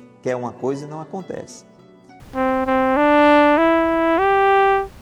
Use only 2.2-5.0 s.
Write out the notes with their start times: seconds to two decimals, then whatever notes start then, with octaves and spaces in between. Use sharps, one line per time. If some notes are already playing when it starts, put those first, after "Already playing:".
2.35 C4
2.67 C4
2.97 D4
3.58 E4
4.18 G4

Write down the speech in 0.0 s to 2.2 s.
quer uma coisa e não acontece.